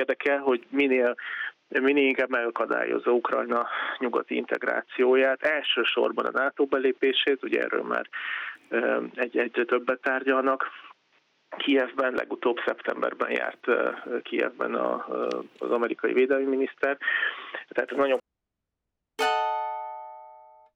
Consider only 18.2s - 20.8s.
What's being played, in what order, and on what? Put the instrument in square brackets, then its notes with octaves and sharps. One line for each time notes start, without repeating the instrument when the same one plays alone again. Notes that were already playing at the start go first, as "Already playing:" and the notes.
[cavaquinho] A4 D#5 F#5 A5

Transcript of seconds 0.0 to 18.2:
érdeke, hogy minél minél inkább megakadályozza Ukrajna nyugati integrációját, elsősorban a NATO belépését, ugye erről már egy, egyre többet tárgyalnak, Kievben, legutóbb szeptemberben járt Kievben a, az amerikai védelmi miniszter, tehát ez nagyon